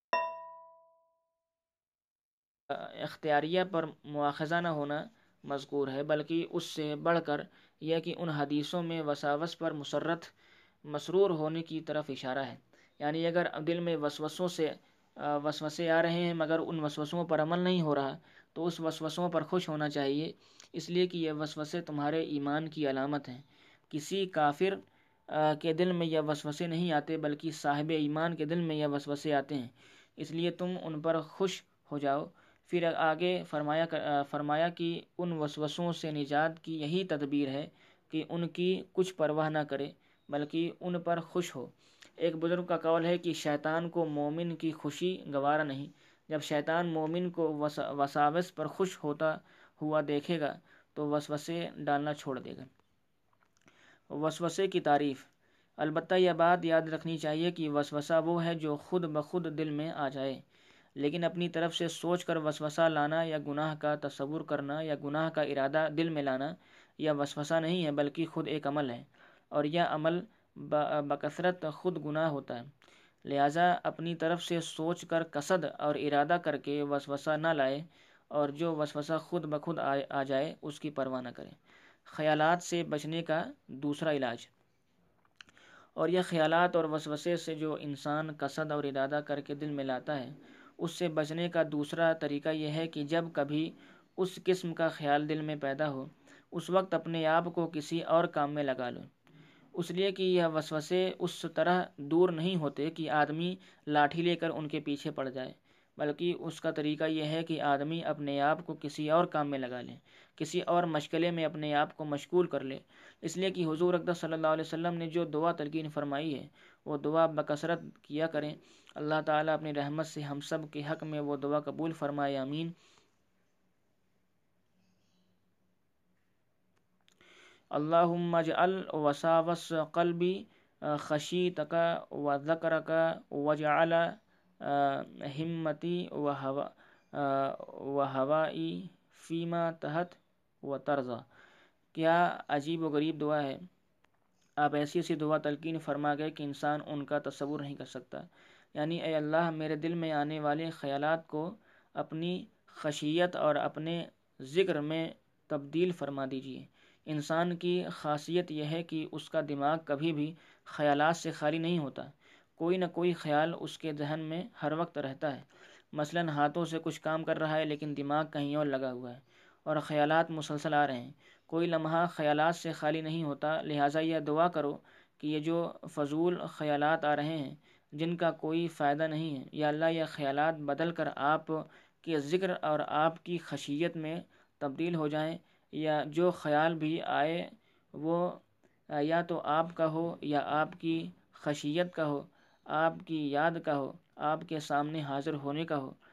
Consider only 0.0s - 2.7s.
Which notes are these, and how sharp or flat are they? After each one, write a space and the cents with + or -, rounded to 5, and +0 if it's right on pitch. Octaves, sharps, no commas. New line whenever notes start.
E5 +0 B5 +0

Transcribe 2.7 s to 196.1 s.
اختیاریہ پر مواخذہ نہ ہونا مذکور ہے، بلکہ اس سے بڑھ کر یہ کہ ان حدیثوں میں وساوس پر مسرت مسرور ہونے کی طرف اشارہ ہے۔ یعنی اگر دل میں وسوسوں سے وسوسے آ رہے ہیں مگر ان وسوسوں پر عمل نہیں ہو رہا، تو اس وسوسوں پر خوش ہونا چاہیے۔ اس لیے کہ یہ وسوسے تمہارے ایمان کی علامت ہیں۔ کسی کافر کے دل میں یہ وسوسے نہیں آتے، بلکہ صاحب ایمان کے دل میں یہ وسوسے آتے ہیں۔ اس لیے تم ان پر خوش ہو جاؤ۔ پھر آگے فرمایا فرمایا کہ ان وسوسوں سے نجات کی یہی تدبیر ہے کہ ان کی کچھ پرواہ نہ کرے، بلکہ ان پر خوش ہو۔ ایک بزرگ کا قول ہے کہ شیطان کو مومن کی خوشی گوارا نہیں۔ جب شیطان مومن کو وساوس پر خوش ہوتا ہوا دیکھے گا تو وسوسے ڈالنا چھوڑ دے گا۔ وسوسے کی تعریف۔ البتہ یہ بات یاد رکھنی چاہیے کہ وسوسہ وہ ہے جو خود بخود دل میں آ جائے۔ لیکن اپنی طرف سے سوچ کر وسوسہ لانا یا گناہ کا تصور کرنا یا گناہ کا ارادہ دل میں لانا یا وسوسہ نہیں ہے بلکہ خود ایک عمل ہے۔ اور یہ عمل بکثرت خود گناہ ہوتا ہے۔ لہٰذا اپنی طرف سے سوچ کر قصد اور ارادہ کر کے وسوسہ نہ لائے اور جو وسوسہ خود بخود آ جائے، اس کی پرواہ نہ کرے۔ خیالات سے بچنے کا دوسرا علاج۔ اور یہ خیالات اور وسوسے سے جو انسان قصد اور ارادہ کر کے دل میں لاتا ہے، اس سے بچنے کا دوسرا طریقہ یہ ہے کہ جب کبھی اس قسم کا خیال دل میں پیدا ہو، اس وقت اپنے آپ کو کسی اور کام میں لگا لو۔ اس لیے کہ یہ وسوسے اس طرح دور نہیں ہوتے کہ آدمی لاٹھی لے کر ان کے پیچھے پڑ جائے۔ بلکہ اس کا طریقہ یہ ہے کہ آدمی اپنے آپ کو کسی اور کام میں لگا لے، کسی اور مشغلے میں اپنے آپ کو مشغول کر لے۔ اس لیے کہ حضور اقدس صلی اللہ علیہ وسلم نے جو دعا تلقین فرمائی ہے، وہ دعا بکثرت کیا کریں۔ اللہ تعالیٰ اپنی رحمت سے ہم سب کے حق میں وہ دعا قبول فرمائے امین اللہ اجعل وساوس قلبی خشیت کا و ذکر کا وجعل ہمتی و ہوا و ہوائی فیما تحت و طرزہ کیا عجیب و غریب دعا ہے۔ آپ ایسی ایسی دعا تلقین فرما گئے کہ انسان ان کا تصور نہیں کر سکتا۔ یعنی اے اللہ، میرے دل میں آنے والے خیالات کو اپنی خشیت اور اپنے ذکر میں تبدیل فرما دیجیے انسان کی خاصیت یہ ہے کہ اس کا دماغ کبھی بھی خیالات سے خالی نہیں ہوتا۔ کوئی نہ کوئی خیال اس کے ذہن میں ہر وقت رہتا ہے۔ مثلا ہاتھوں سے کچھ کام کر رہا ہے لیکن دماغ کہیں اور لگا ہوا ہے اور خیالات مسلسل آ رہے ہیں۔ کوئی لمحہ خیالات سے خالی نہیں ہوتا، لہٰذا یہ دعا کرو کہ یہ جو فضول خیالات آ رہے ہیں، جن کا کوئی فائدہ نہیں ہے، یا اللہ یہ خیالات بدل کر آپ کے ذکر اور آپ کی خشیت میں تبدیل ہو جائیں۔ یا جو خیال بھی آئے وہ، یا تو آپ کا ہو یا آپ کی خشیت کا ہو، آپ کی یاد کا ہو، آپ کے سامنے حاضر ہونے کا ہو،